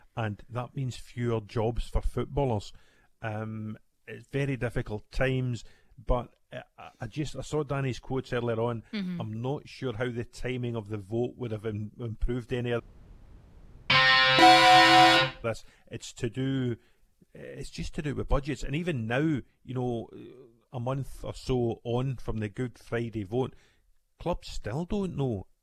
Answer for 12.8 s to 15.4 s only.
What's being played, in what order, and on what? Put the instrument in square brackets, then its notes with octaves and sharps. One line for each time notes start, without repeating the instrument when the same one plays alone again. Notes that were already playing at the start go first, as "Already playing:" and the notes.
[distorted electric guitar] C3 C4
[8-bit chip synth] E4 F#5